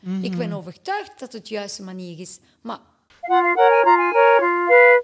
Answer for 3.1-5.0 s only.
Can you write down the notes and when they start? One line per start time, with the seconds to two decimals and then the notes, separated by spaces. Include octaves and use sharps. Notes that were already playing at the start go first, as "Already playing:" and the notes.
3.24 F5
3.28 F4 F#5
3.43 F5
3.56 A#4 C#5 F#5
3.70 G#5
3.83 F4 A#5
3.97 G#5
4.12 A#4 C#5
4.40 F4
4.68 B4 F5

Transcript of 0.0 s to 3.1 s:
Mhm. Ik ben overtuigd dat het de juiste manier is. Maar